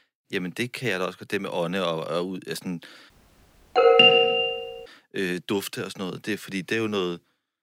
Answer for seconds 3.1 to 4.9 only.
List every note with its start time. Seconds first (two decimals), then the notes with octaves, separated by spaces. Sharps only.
3.76 A#4 C5 F#5
3.99 F7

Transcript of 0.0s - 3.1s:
jamen, det kan jeg da også godt, det med ånde og, og ud, af sådan,